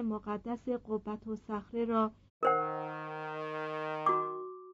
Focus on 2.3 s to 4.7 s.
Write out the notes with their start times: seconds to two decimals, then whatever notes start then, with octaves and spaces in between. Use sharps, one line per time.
2.43 D#3 A#4 C5 F#5
4.06 F#4 D6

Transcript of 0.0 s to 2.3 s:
مقدس قبت و صخره را